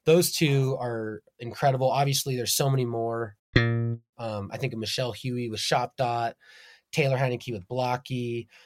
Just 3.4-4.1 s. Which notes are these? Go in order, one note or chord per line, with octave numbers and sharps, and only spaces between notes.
A#2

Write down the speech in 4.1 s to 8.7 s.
Um, I think of Michelle Huey with ShopDot, Taylor Heineke with Blocky,